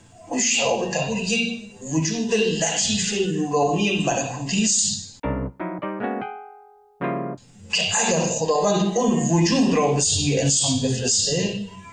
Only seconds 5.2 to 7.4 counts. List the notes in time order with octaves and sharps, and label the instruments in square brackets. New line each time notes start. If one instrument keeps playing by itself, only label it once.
[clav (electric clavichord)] C2 C#3 D4 A#4 A5
F3 F#3 D#4 E4
G3 D#4 C5 D5
G#3 A#3 B3 C#4 F#4
G#4 F#5 G5
C#3 F3 G3 A#3 E4 F4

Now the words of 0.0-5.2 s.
اون شراب تهور یک وجود لطیف نورانی ملکوتی است